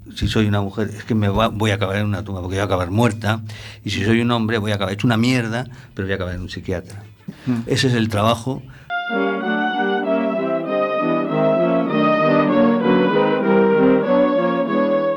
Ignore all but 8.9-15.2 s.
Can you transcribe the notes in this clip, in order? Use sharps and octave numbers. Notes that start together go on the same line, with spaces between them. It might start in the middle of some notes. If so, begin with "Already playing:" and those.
Already playing: F5
G3 A#3 C#4
F#3 A3 D4 F#5
G3 A#3 D4
G3 A#3 C#4 E5
E3 G3 C4
D3 G3 C4 D#5
E3 G3 B3 D4
D#3 G#3 C4 E5
F3 A#3 C#4
D#3 F#3 A3 D4 D#5
D#3 G3 B3 D4
D3 F#3 A#3 C#5
D3 F#3 A#3 C#4 B4
D#3 G#3 C4
E3 G3 C4 A#4
D#3 G3 C4
F#3 B3 D4 C#5
F3 A#3 C#4
E3 G#3 B3 D4 C#5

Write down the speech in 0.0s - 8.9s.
Si soy una mujer, es que me va- voy a acabar en una tumba, porque voy a acabar muerta. Y si soy un hombre, voy a acabar hecho una mierda, pero voy a acabar en un psiquiatra. Ese es el trabajo